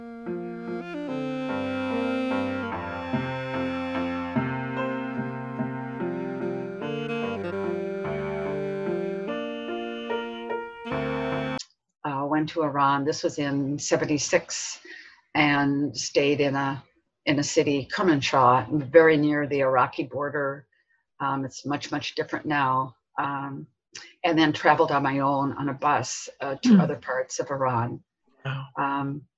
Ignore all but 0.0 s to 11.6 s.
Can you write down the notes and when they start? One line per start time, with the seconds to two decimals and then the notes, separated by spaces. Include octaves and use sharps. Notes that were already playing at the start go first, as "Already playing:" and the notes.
Already playing: A#3
0.26 F3
0.67 F3
0.81 F4
0.94 D4
1.08 D3 C4
1.49 G2
1.90 A#3
2.31 G2
2.63 A#3
2.71 F2 C4
3.13 C3
3.54 F2
3.95 F2
4.36 C3 A#3
4.77 C5
5.17 C3
5.59 C3
6.00 F3 G3
6.40 F3 G3
6.81 D3 A#3
7.09 A#3
7.22 G2
7.37 G3
7.44 F3
7.52 G3
7.64 F3
8.04 D2
8.46 D3
8.86 F3
9.28 A#3 D4
9.68 F4
10.10 A#4
10.50 A#4
10.86 A#3
10.90 D2 C4
11.32 D2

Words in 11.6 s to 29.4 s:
uh, went to Iran. This was in 76 and stayed in a in a city, Kermanshah, very near the Iraqi border. Um, it's much, much different now. Um, and then traveled on my own on a bus uh, to Hmm. other parts of Iran. Wow. Um,